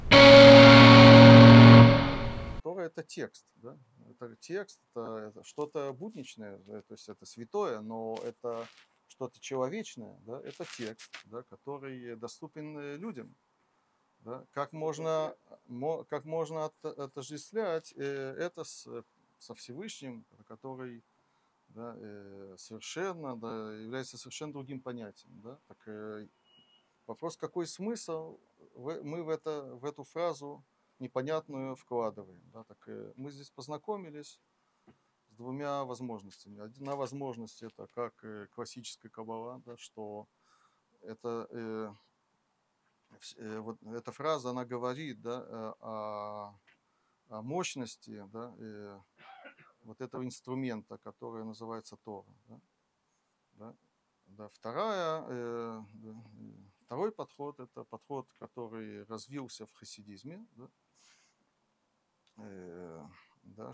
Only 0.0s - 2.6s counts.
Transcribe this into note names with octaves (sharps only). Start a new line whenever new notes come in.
A#2 C#4